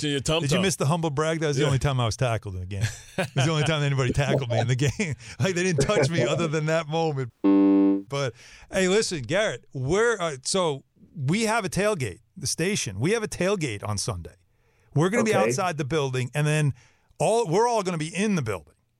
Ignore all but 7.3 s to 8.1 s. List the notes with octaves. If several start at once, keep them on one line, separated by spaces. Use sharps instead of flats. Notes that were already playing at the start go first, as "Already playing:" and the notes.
G2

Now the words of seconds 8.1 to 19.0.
But hey, listen, Garrett, we're uh, so we have a tailgate. The station. We have a tailgate on Sunday. We're going to be outside the building, and then all we're all going to be in the building.